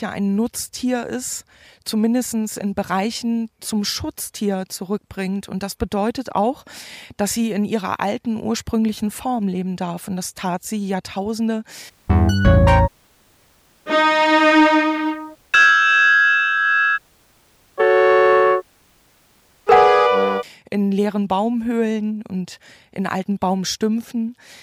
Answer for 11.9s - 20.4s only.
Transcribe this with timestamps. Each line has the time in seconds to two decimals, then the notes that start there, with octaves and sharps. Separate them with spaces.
12.10 E2 G2
12.29 F#6
12.45 A1 E2 C#5
12.67 C5 C#5 G5 A#5
13.90 D#4
15.54 E6 F6 G6 G#6 E7
17.79 F#4 A4 C#5
19.69 G#4 A#4 B4 D5 F#5
20.09 G2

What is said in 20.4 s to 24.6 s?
in leeren Baumhöhlen und in alten Baumstümpfen.